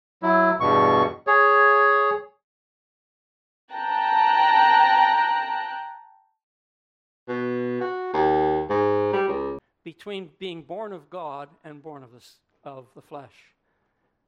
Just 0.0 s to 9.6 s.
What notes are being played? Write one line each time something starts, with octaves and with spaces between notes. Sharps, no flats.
F#3 E4
E2 G2 B2 C#6
G#4 C#5
G5 A5 A#5 F#6
B2
F#4
D#2
G#2
G3
C#2